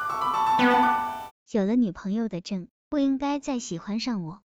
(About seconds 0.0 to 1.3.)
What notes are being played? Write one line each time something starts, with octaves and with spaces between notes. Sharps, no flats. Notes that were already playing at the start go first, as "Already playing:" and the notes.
Already playing: D6 F#6
C#6 E6
B5 D6
A5 C#6
A5 C#6
B3 G5 B5
F#5 A5
D6 F#6